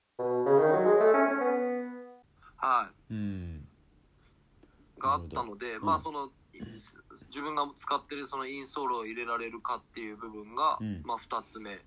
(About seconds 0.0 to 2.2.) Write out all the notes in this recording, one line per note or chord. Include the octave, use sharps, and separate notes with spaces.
B2
C#3
D#3
F#3
G#3
A3
C#4
C#4
B3